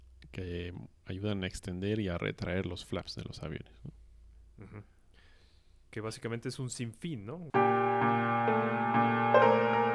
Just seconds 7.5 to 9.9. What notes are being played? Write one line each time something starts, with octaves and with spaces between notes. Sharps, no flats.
A#2 G4
A#2
A3
A#2
C5
A3 A#4
A#4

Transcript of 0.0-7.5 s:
que ayudan a extender y a retraer los flaps de los aviones. Que básicamente es un sinfín, ¿no?